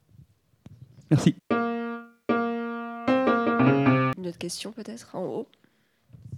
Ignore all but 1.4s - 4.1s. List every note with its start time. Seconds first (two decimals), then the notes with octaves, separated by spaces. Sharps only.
1.51 A#3
2.29 A#3
3.08 C4
3.27 A#3
3.47 A#3
3.59 C3
3.66 C#3
3.86 C3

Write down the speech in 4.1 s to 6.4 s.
Une autre question peut-être en haut?